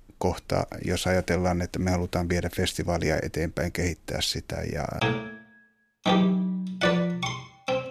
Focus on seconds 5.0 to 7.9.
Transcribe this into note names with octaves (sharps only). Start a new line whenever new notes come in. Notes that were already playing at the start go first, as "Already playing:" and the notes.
A2 A#3 G#6
D#3 E3 F#3 D#4 G4
F3 F4 B4 D5 F#5 B6
G5 C6 C#6
C4